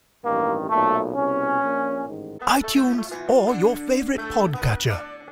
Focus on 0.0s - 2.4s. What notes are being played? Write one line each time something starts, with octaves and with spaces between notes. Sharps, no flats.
A1 G2 D#3 A#3
B1 A#2 A3
C2 B2 C#4
A#1
A#2
A1 G#2 D#3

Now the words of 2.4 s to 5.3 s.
iTunes or your favorite podcatcher.